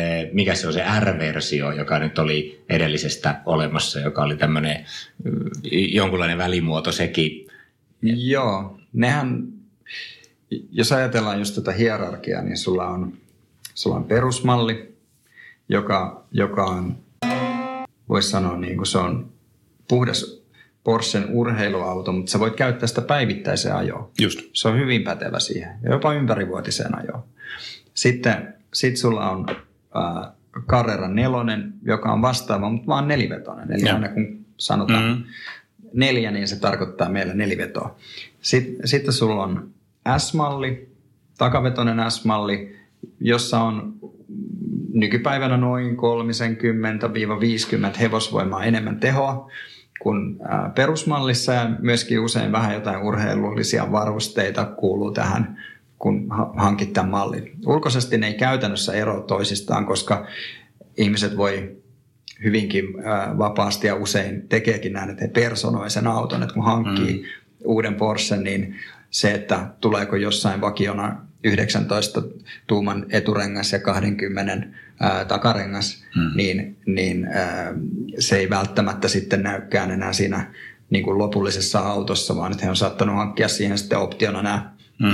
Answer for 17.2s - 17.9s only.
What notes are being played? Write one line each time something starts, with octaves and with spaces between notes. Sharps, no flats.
B3
C4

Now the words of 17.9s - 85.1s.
voisi sanoa, niin kuin se on puhdas Porschen urheiluauto, mutta sä voit käyttää sitä päivittäiseen ajoon. Just. Se on hyvin pätevä siihen, ja jopa ympärivuotiseen ajoon. Sitten sit sulla on Carrera nelonen, joka on vastaava, mutta vaan nelivetoinen. Eli aina kun sanotaan Mhm. mm. neljä, niin se tarkoittaa meille nelivetoa. Sitten, sitten sulla on S-malli, takavetoinen S-malli, jossa on nykypäivänä noin 30-50 hevosvoimaa enemmän tehoa kuin perusmallissa ja myöskin usein vähän jotain urheilullisia varusteita kuuluu tähän, kun ha- hankit tämän mallin. Ulkoisesti ne ei käytännössä eroa toisistaan, koska ihmiset voi hyvinkin vapaasti ja usein tekeekin näin, että he personoi sen auton, että kun hankkii mm. uuden Porsche, niin se, että tuleeko jossain vakiona 19 tuuman eturengas ja 20 ää, takarengas, mm. niin, niin ää, se ei välttämättä sitten näykään enää siinä niin kuin lopullisessa autossa, vaan että he on saattanut hankkia siihen sitten optiona nämä mm.